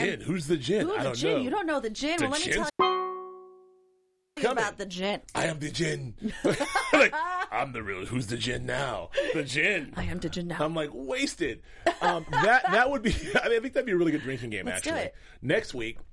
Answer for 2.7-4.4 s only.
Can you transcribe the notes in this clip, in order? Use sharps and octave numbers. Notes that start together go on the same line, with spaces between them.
F#4 C6 D#6